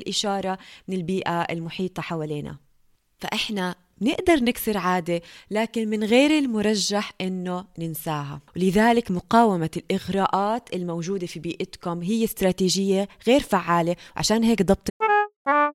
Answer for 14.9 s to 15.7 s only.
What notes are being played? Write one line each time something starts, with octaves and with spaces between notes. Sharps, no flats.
A4
G#4
C#4
D4